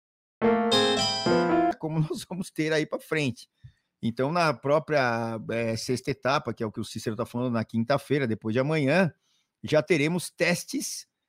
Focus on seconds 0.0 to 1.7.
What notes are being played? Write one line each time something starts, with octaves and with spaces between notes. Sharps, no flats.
A3 A#3
C4 G#4 C5
E5 G5 B5
F3 B3
E4 F4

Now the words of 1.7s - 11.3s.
como nós vamos ter aí para frente. Então, na própria é, sexta etapa, que é o que o Cícero está falando na quinta-feira, depois de amanhã, já teremos testes